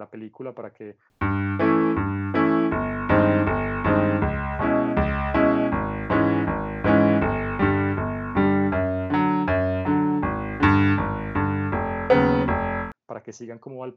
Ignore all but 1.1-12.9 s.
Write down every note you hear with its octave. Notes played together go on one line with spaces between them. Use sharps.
G2
E3 A3 C#4 E4
G2
E3 A3 C#4 E4
G1
G2 D#3 G#3 C4
G1
G2 D#3 G#3 C4
C#2
B2 G#3 C#4 E4
C#2
B2 G#3 C#4 E4
G#1
G#2 E3 G#3 C#4
G#1
G#2 E3 G#3 C#4
G1
G2 D3 G3
G1
G2 D3 G3
F#2
D3 F#3
F#2
D3 F#3
G#1
G2 D3
G#1
G2 D3
F1
D#2 C#3 F#3 B3
F1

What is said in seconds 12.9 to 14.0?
para que sigan cómo va el